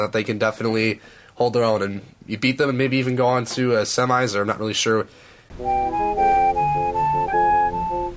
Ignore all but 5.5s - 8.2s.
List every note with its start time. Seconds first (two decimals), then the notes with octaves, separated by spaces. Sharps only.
5.59 B2
5.66 G5
5.79 E4
5.92 G#5
5.98 G#3
6.17 F2 G5
6.36 F2
6.55 D3 G#5
6.75 F2
6.94 D3 A5
7.14 F2
7.28 G5
7.32 F2 G#5
7.52 F2
7.71 F3 A5
7.90 F3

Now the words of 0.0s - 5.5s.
that they can definitely hold their own and you beat them and maybe even go on to uh, semis. Or I'm not really sure